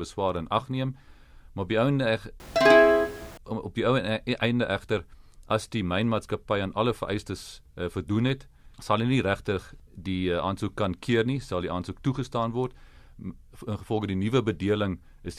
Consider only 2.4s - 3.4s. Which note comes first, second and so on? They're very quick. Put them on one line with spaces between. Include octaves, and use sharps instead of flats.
E5 C4 G#4 E4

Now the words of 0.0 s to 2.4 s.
besware in ag neem. Maar op die einde